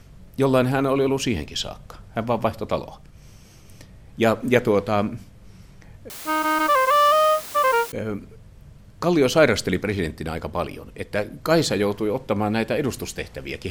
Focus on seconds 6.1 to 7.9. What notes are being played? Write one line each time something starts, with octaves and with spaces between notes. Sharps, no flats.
D#4
D#4
D#4
D5
C5
C5
D5
D#5
D5
C5
A#4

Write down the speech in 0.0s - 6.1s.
jollain hän oli ollut siihenkin saakka. Hän vaan vaihtoi taloa. Ja, ja tuota,